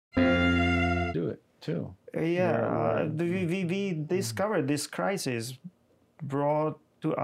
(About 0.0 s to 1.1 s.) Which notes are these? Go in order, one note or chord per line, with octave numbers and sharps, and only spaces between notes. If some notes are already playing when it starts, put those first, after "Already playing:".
F2 C4 F5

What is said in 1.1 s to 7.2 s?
do it too. Uh, Yeah, Where- uh, we, we, we discovered this crisis brought to